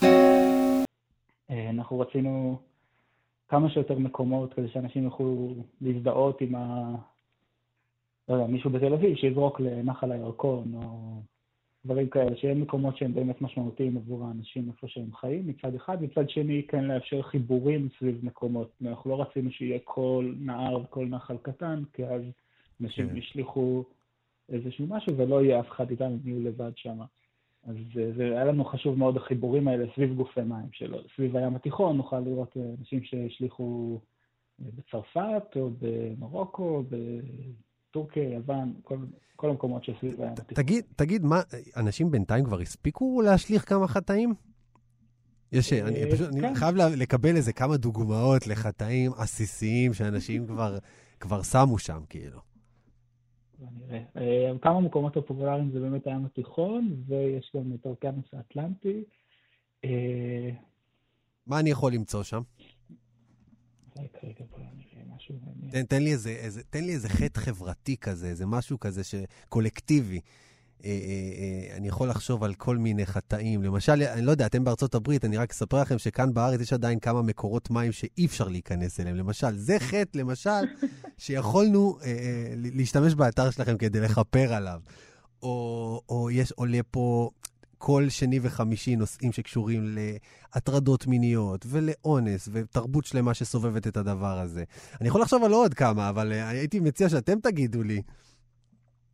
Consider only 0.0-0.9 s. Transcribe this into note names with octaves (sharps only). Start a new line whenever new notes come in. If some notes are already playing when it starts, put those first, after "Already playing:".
C4 F#4 C#5 D#5 F5 F#5